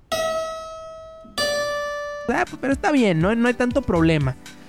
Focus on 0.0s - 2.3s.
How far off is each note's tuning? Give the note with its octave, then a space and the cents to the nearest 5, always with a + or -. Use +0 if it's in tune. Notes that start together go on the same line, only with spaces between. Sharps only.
E5 -40
D5 -10